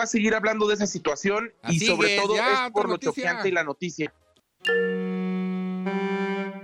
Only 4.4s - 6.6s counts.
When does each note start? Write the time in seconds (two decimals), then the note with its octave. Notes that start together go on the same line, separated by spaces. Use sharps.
4.65 F#3 A#4 A6 F7
5.86 G3